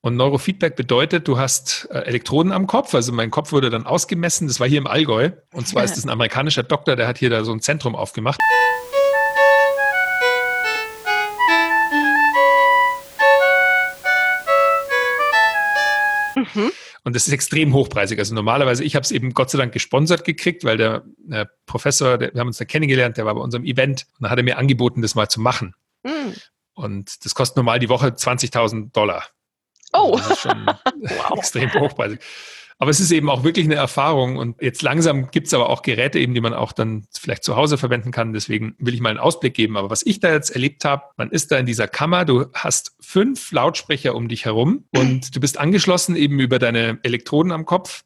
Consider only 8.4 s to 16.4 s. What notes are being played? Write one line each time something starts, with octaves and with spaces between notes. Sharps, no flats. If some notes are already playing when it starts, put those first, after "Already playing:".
Already playing: A5
B4
C#5
A5
C#5 A5
G#5
F#5
F#5
B4
A4
G#4 F#5
B5
E4 A5
A5
D4 A5
G#5
A5
C#5 B5
C#5 A5
F#5
D5 F#5
C#5 E5
B4 C#5
C#5
D5
E5 A5
G#5
D5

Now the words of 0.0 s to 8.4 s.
Und Neurofeedback bedeutet, du hast äh, Elektroden am Kopf. Also mein Kopf wurde dann ausgemessen. Das war hier im Allgäu. Und zwar ist das ein amerikanischer Doktor, der hat hier da so ein Zentrum aufgemacht.